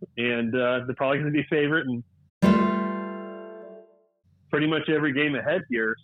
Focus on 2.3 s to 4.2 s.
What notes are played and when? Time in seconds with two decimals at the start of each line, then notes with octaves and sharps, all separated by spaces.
2.42 G3 A3 F4 A4 B4 E5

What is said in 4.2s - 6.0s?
pretty much every game ahead here.